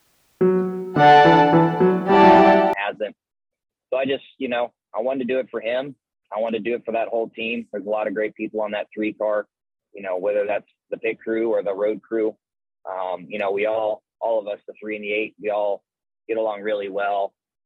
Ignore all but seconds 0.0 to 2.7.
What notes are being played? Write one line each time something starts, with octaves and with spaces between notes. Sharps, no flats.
F#3
D3 D4 A4 D5 F#5 A5
E3
E3
F#3
G3 E4 G4 D5 F#5 A5
F#3
G3